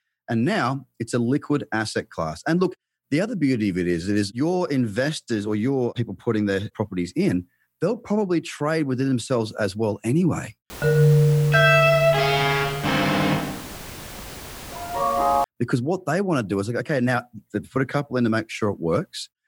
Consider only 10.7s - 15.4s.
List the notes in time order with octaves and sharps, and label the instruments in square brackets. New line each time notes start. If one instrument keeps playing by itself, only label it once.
[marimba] D3 A#4
[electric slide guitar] E5 [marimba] G6
[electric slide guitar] G#4 F5
G2 D#3 C4
[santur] F5 B5
A#3 C#5 A#5
G#3 D#4 G#4